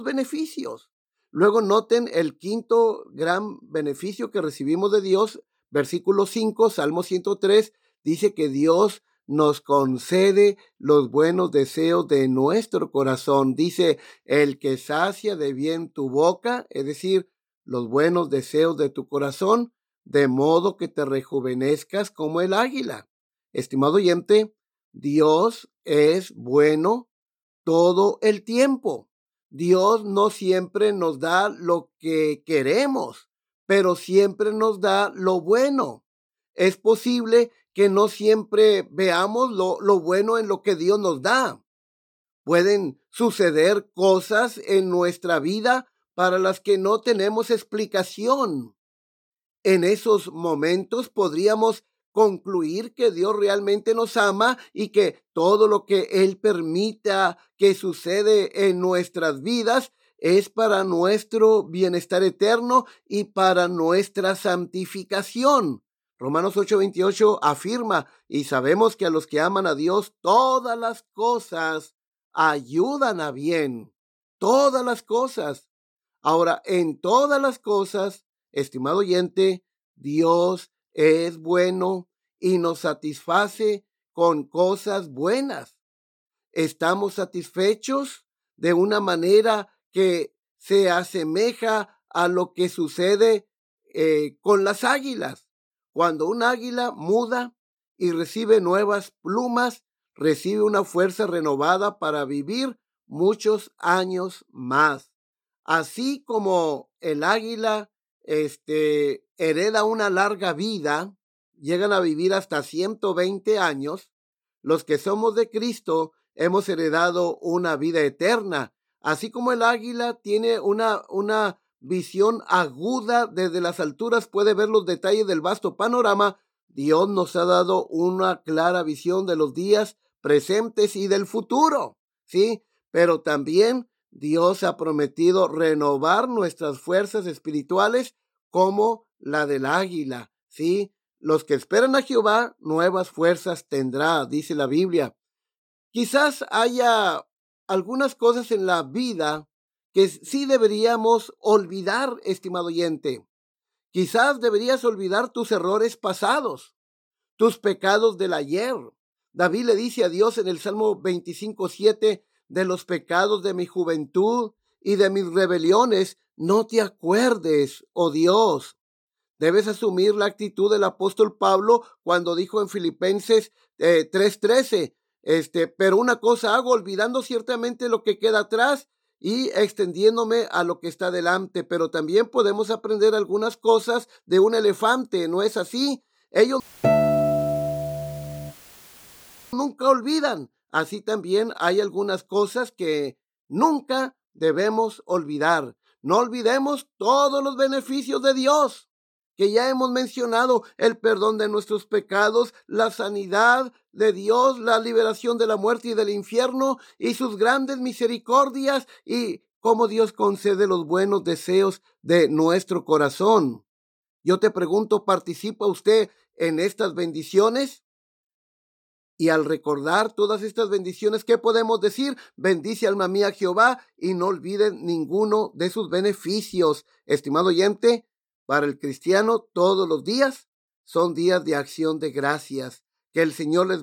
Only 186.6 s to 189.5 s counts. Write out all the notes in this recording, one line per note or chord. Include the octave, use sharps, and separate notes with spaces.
D2 E5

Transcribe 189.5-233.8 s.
nunca olvidan. Así también hay algunas cosas que nunca debemos olvidar. No olvidemos todos los beneficios de Dios que ya hemos mencionado, el perdón de nuestros pecados, la sanidad de Dios, la liberación de la muerte y del infierno y sus grandes misericordias y cómo Dios concede los buenos deseos de nuestro corazón. Yo te pregunto, ¿participa usted en estas bendiciones? Y al recordar todas estas bendiciones, ¿qué podemos decir? Bendice alma mía Jehová y no olviden ninguno de sus beneficios. Estimado oyente, para el cristiano, todos los días son días de acción de gracias. Que el Señor les